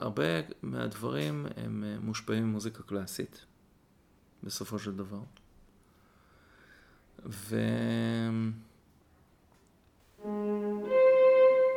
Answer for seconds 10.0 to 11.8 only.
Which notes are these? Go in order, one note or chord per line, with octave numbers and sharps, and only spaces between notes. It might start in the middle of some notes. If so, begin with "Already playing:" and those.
G#3
C5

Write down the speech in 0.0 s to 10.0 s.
הרבה מהדברים הם אה, מושפעים ממוזיקה קלאסית, בסופו של דבר. ו...